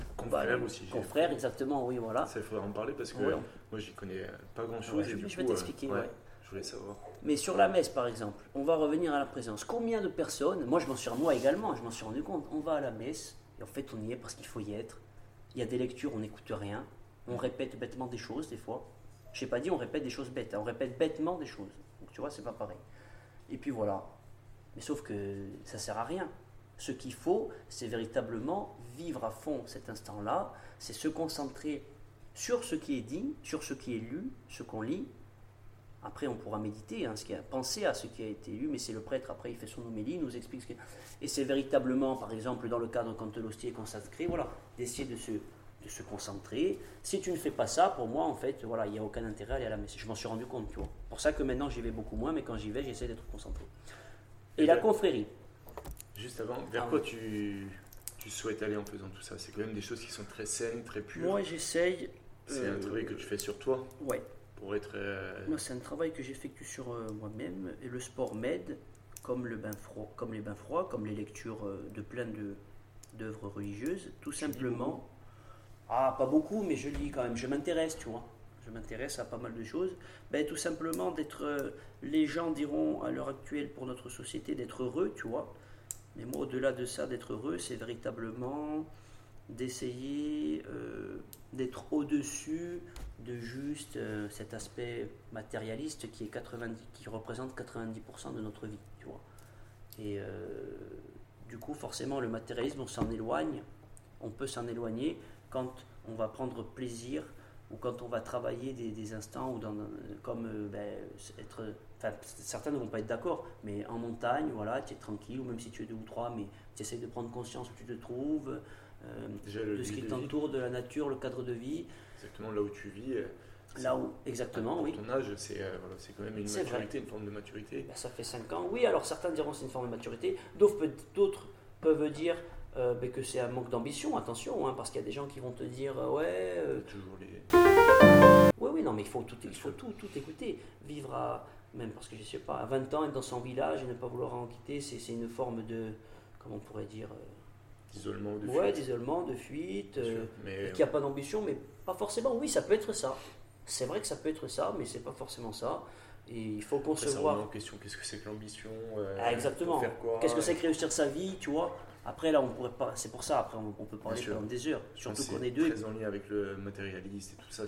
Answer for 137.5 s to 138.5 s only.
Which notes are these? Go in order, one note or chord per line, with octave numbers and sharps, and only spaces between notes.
F4
G4
A#4
C5
G2 D3 F3 D5
C5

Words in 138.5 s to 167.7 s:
oui, oui, non, mais il faut tout, il faut tout, tout écouter. Vivre à, même parce que je sais pas, à 20 ans, être dans son village et ne pas vouloir en quitter, c'est une forme de, comment on pourrait dire, D'isolement ou de Ouais, fuite. d'isolement, de fuite, Mais qui a pas d'ambition, mais pas forcément. Oui, ça peut être ça. C'est vrai que ça peut être ça, mais c'est pas forcément ça. Et il faut concevoir. en question qu'est-ce que c'est que l'ambition euh, Ah, exactement. faut faire quoi Qu'est-ce que c'est que réussir sa vie, tu vois Après, là, on pourrait pas. C'est pour ça. Après, on, on peut parler pendant des heures. Surtout c'est qu'on est deux. Très en lien avec le matérialiste et tout ça.